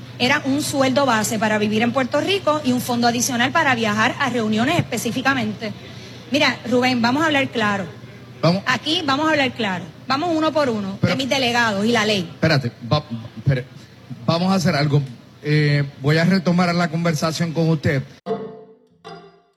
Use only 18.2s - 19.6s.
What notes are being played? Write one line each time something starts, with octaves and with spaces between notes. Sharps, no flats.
E2 G2 C#3 A3 B3 A4
F4 G4 F5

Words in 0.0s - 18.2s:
Era un sueldo base para vivir en Puerto Rico y un fondo adicional para viajar a reuniones específicamente. Mira, Rubén, vamos a hablar claro. Vamos, Aquí vamos a hablar claro. Vamos uno por uno Pero- de mis delegados y la ley. espérate, va- vamos a hacer algo. Eh, voy a retomar la conversación con usted.